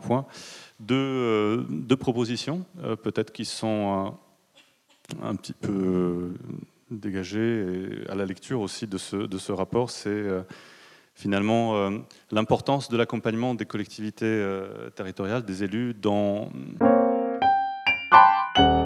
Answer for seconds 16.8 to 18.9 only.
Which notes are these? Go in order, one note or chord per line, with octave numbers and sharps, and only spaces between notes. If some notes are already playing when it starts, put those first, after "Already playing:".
A#3 C4 C#5
G5
D7 F7
G5 A5 B5 C6 D6 F#6
D#1 F#5 F#7